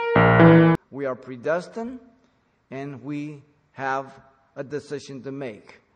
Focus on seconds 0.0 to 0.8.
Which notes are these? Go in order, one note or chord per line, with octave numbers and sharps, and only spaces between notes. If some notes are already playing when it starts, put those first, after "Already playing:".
Already playing: A#4
A#1
E3